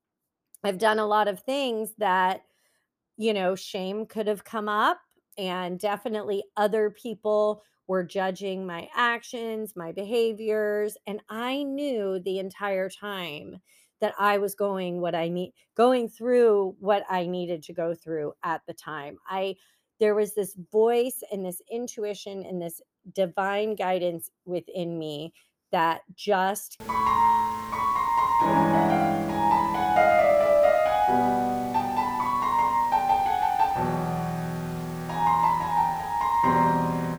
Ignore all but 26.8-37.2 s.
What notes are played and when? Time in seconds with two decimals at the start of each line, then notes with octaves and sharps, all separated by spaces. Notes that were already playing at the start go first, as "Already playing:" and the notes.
Already playing: A2 A3
26.89 B5 C#6
27.06 A#5 C6
27.72 B5 C#6
27.95 A#5 C6
28.17 A#5 C6
28.39 G2 E3 G#3 C#4 G#5 A#5
28.56 G#5 A#5
28.73 E5 F#5
28.90 F5 G5
29.29 G#5 A#5
29.51 A5 B5
29.74 F#5 G#5
29.96 D#5 F5
30.19 D5 E5
30.40 D5 E5
30.63 D#5 F5
30.86 F#5 G#5
31.07 B2 G3 B3
31.74 G5 A5
31.97 A5 B5
32.19 B5 C#6
32.42 A#5 C6
32.58 A#5 C6
32.92 G5 A5
33.09 G5 A5
33.26 F#5 G#5
33.42 G5 A5
33.59 G5 A5
33.75 E2 B2 F#3
35.09 G#5 A#5
35.27 A#5 C6
35.43 A5 B5
35.60 G#5 A#5
35.77 G5 A5
35.99 G#5 A#5
36.21 A#5 C6
36.43 E2 B2 G3 C4 A#5 C6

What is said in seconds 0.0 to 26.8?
I've done a lot of things that, you know, shame could have come up. And definitely other people were judging my actions, my behaviors. And I knew the entire time that I was going what I need going through what I needed to go through at the time. I there was this voice and this intuition and this divine guidance within me that just